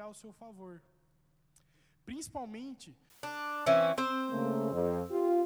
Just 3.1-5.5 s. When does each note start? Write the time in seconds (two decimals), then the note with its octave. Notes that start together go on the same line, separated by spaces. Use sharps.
3.23 D4
3.66 E3 C4 C#4
3.98 C4 C5
4.30 C#3 A3 A#3
4.72 F2
5.11 F4 G4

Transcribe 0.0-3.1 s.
ao seu favor. Principalmente